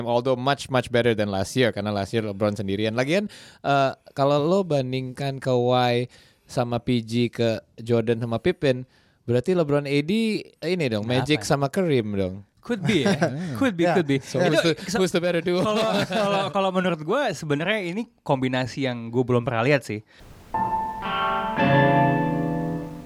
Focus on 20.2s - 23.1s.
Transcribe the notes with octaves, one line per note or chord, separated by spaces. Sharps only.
A5
G3 A3
E2 C#3 D4 C#5 A5 G#6